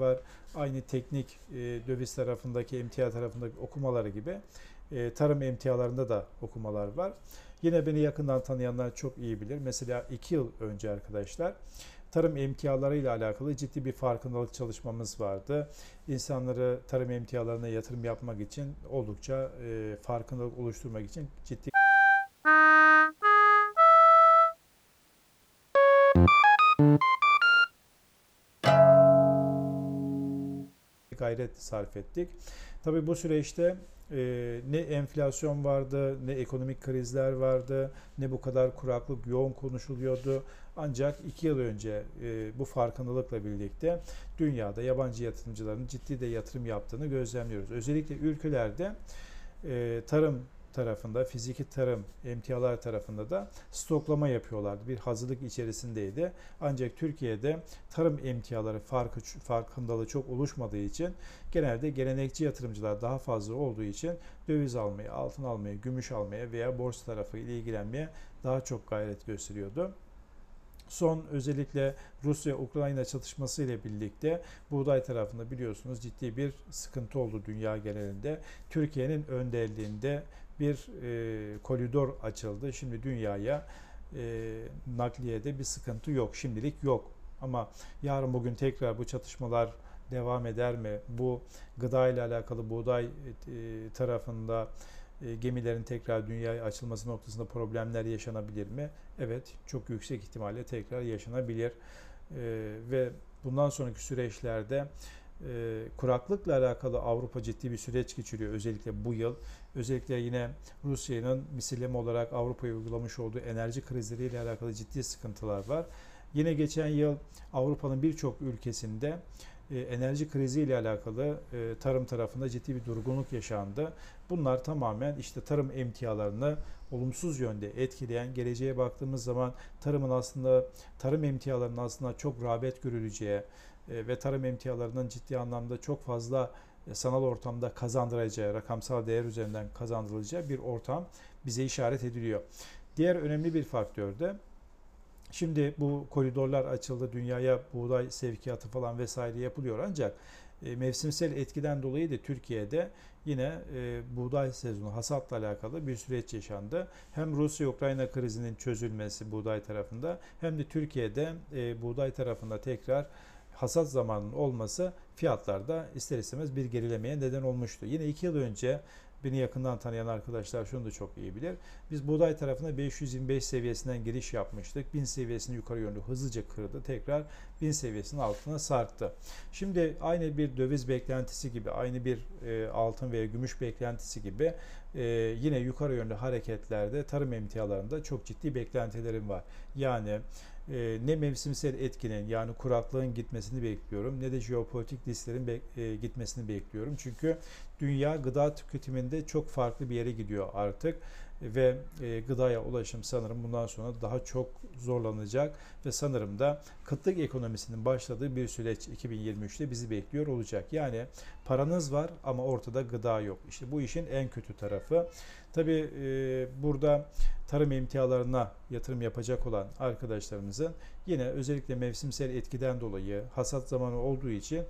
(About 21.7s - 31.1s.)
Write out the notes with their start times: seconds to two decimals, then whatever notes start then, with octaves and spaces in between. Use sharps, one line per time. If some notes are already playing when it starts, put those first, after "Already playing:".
21.75 G5
22.46 D#4
23.24 G#4
23.78 E5
25.75 C#5
26.15 F2
26.28 D6
26.44 G#5
26.59 D#6
26.79 D3
27.01 C6
27.22 D6
27.42 F6
28.64 F#2 C#3 E5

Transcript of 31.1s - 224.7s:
gayret sarf ettik. Tabii bu süreçte e, ne enflasyon vardı, ne ekonomik krizler vardı, ne bu kadar kuraklık yoğun konuşuluyordu. Ancak iki yıl önce e, bu farkındalıkla birlikte dünyada yabancı yatırımcıların ciddi de yatırım yaptığını gözlemliyoruz. Özellikle ülkelerde e, tarım tarafında, fiziki tarım emtialar tarafında da stoklama yapıyorlardı. Bir hazırlık içerisindeydi. Ancak Türkiye'de tarım emtiaları farkı, farkındalığı çok oluşmadığı için genelde gelenekçi yatırımcılar daha fazla olduğu için döviz almaya, altın almaya, gümüş almaya veya borsa tarafı ile ilgilenmeye daha çok gayret gösteriyordu. Son özellikle Rusya-Ukrayna çatışması ile birlikte buğday tarafında biliyorsunuz ciddi bir sıkıntı oldu dünya genelinde. Türkiye'nin önderliğinde bir e, koridor açıldı. Şimdi dünyaya e, nakliyede bir sıkıntı yok. Şimdilik yok. Ama yarın bugün tekrar bu çatışmalar devam eder mi? Bu gıda ile alakalı buğday e, tarafında e, gemilerin tekrar dünyaya açılması noktasında problemler yaşanabilir mi? Evet, çok yüksek ihtimalle tekrar yaşanabilir. E, ve bundan sonraki süreçlerde e, kuraklıkla alakalı Avrupa ciddi bir süreç geçiriyor özellikle bu yıl. Özellikle yine Rusya'nın misilleme olarak Avrupa'ya uygulamış olduğu enerji krizleriyle alakalı ciddi sıkıntılar var. Yine geçen yıl Avrupa'nın birçok ülkesinde enerji krizi ile alakalı e, tarım tarafında ciddi bir durgunluk yaşandı. Bunlar tamamen işte tarım emtialarını olumsuz yönde etkileyen, geleceğe baktığımız zaman tarımın aslında tarım emtialarının aslında çok rağbet görüleceği e, ve tarım emtialarının ciddi anlamda çok fazla sanal ortamda kazandıracağı, rakamsal değer üzerinden kazandırılacağı bir ortam bize işaret ediliyor. Diğer önemli bir faktör de Şimdi bu koridorlar açıldı, dünyaya buğday sevkiyatı falan vesaire yapılıyor ancak e, mevsimsel etkiden dolayı da Türkiye'de yine e, buğday sezonu hasatla alakalı bir süreç yaşandı. Hem Rusya-Ukrayna krizinin çözülmesi buğday tarafında hem de Türkiye'de e, buğday tarafında tekrar hasat zamanının olması fiyatlarda ister istemez bir gerilemeye neden olmuştu. Yine iki yıl önce Beni yakından tanıyan arkadaşlar şunu da çok iyi bilir. Biz buğday tarafına 525 seviyesinden giriş yapmıştık. 1000 seviyesini yukarı yönlü hızlıca kırdı. Tekrar 1000 seviyesinin altına sarktı. Şimdi aynı bir döviz beklentisi gibi, aynı bir e, altın veya gümüş beklentisi gibi e, yine yukarı yönlü hareketlerde tarım emtialarında çok ciddi beklentilerim var. Yani e, ne mevsimsel etkinin yani kuraklığın gitmesini bekliyorum ne de jeopolitik risklerin e, gitmesini bekliyorum. Çünkü dünya gıda tüketiminde çok farklı bir yere gidiyor artık ve e, gıdaya ulaşım sanırım bundan sonra daha çok zorlanacak ve sanırım da kıtlık ekonomisinin başladığı bir süreç 2023'te bizi bekliyor olacak. Yani paranız var ama ortada gıda yok. İşte bu işin en kötü tarafı. Tabi e, burada tarım emtialarına yatırım yapacak olan arkadaşlarımızın yine özellikle mevsimsel etkiden dolayı hasat zamanı olduğu için